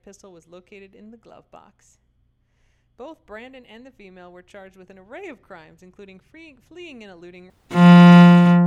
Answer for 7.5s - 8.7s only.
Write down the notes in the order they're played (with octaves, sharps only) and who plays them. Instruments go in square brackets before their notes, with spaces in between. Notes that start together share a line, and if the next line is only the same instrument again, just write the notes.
[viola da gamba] F3